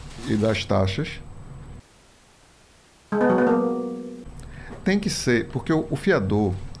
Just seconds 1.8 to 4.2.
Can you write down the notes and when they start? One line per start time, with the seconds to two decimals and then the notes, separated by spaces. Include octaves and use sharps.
3.12 G#3
3.21 B3
3.29 F#3
3.38 B3
3.47 A#3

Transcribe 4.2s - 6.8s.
Tem que ser, porque o, o fiador,